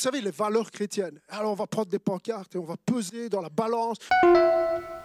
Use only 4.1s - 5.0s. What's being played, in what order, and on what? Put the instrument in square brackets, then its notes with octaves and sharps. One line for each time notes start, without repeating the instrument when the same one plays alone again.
[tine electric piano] F#5
F4
E5